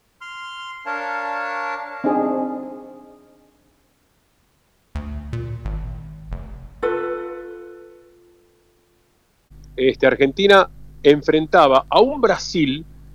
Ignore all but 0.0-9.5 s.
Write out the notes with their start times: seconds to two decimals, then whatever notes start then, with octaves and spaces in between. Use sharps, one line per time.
0.21 C6 F6
0.86 D4 A#4 C#5 F5 A5
2.04 C4 D4 D#4 G#4
4.95 D2
5.33 A#2
5.65 G#1
6.32 F1
6.83 F4 A4 B4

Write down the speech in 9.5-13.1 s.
este, Argentina enfrentaba a un Brasil,